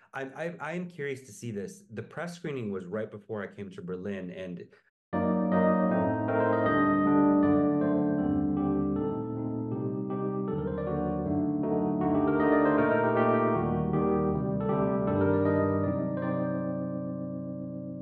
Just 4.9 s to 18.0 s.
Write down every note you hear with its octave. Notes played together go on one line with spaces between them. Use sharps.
F#2 F#3 A#3 D#4 D5
F#2 F#3 A#3 D#4 D#5
A2 A3 C4 D#4
A2 A3 C4 D#4 A#4
C5
D#5
D2 D3 G3 D4 D#5
D2 D3 G3 D4
F#2 D3 A3 D5
F#2 D3 A3 C5
D#2 D3 G3 C4 A4
D#2 D3 G3 C4 G4
A#2 A3 C4 D#4 A4
A#2 A3 C4 D#4
C3 G3 C4 D#4 G4
C3 G3 C4 D#4 G4
D#2 D3 F#3 A4
A#4
C5
D5
D#2 D3 F#3 F#4
F#2 D3 A3 D#4
F#2 D3 A3 D#4 F#4
D2 D3 A3 D#4 F#4
G4
A#4
D2 D3 A3 D#4 D#5
D5
C5
A#2 A3 D#4 A#4
A#4
G4
A#2 A3 D#4 G4
D#2 D#3 G3 F#4
D#2 D#3 G3 G4
D2 C3 G3
A4
D2 C3 G3 G4
G2 D#3 G3 D4 A4
A#4
D5
G2 D#3 G3 D4 D#5
C3 F#3 C4 D#4 D5
C5
C3 F#3 C4 D#4 D5